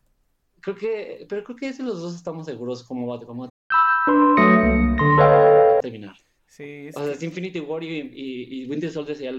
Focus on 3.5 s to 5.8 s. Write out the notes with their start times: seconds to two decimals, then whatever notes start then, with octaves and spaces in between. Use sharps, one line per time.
3.70 B5 E6 G6
4.07 D4 B4 C6
4.37 F#3 A3 D#6 A#6 C#7
4.63 C2 A#3
4.98 D3 C6 A#6
5.18 A4 B4 C#5 D#5 F5 G5